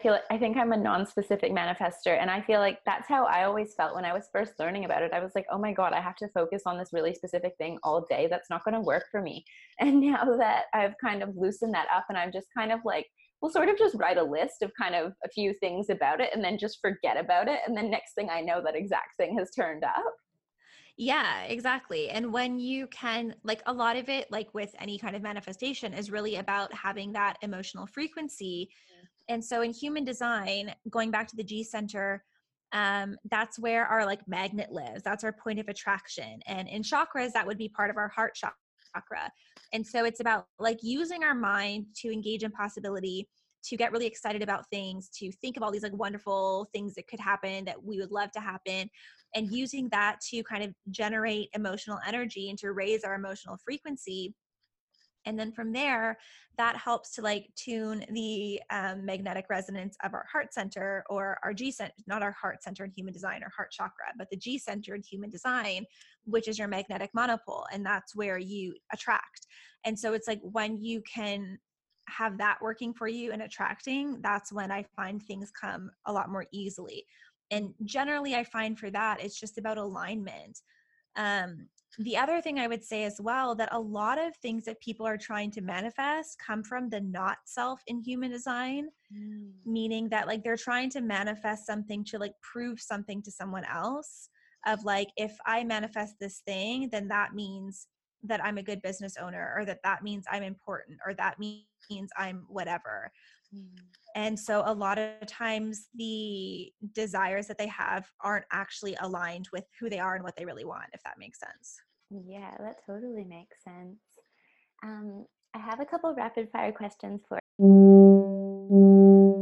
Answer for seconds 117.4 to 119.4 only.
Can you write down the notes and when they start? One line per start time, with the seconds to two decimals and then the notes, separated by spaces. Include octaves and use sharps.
117.61 G3
118.71 G3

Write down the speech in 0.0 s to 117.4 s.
feel I think I'm a non-specific manifester, and I feel like that's how I always felt when I was first learning about it. I was like, oh my god, I have to focus on this really specific thing all day. That's not going to work for me. And now that I've kind of loosened that up, and I'm just kind of like, we'll sort of just write a list of kind of a few things about it, and then just forget about it, and then next thing I know, that exact thing has turned up. Yeah, exactly. And when you can, like a lot of it, like with any kind of manifestation, is really about having that emotional frequency. And so in human design, going back to the G center, um, that's where our like magnet lives. That's our point of attraction. And in chakras, that would be part of our heart chakra. And so it's about like using our mind to engage in possibility to get really excited about things, to think of all these like wonderful things that could happen that we would love to happen, and using that to kind of generate emotional energy and to raise our emotional frequency. And then from there, that helps to like tune the um, magnetic resonance of our heart center or our G center, not our heart center in human design or heart chakra, but the G center in human design, which is your magnetic monopole. And that's where you attract. And so it's like when you can have that working for you and attracting, that's when I find things come a lot more easily. And generally, I find for that, it's just about alignment. Um, the other thing I would say as well that a lot of things that people are trying to manifest come from the not self in human design, mm. meaning that like they're trying to manifest something to like prove something to someone else. Of like, if I manifest this thing, then that means that I'm a good business owner or that that means I'm important or that means I'm whatever. Mm. And so a lot of times the desires that they have aren't actually aligned with who they are and what they really want, if that makes sense. Yeah, that totally makes sense. Um, I have a couple rapid fire questions for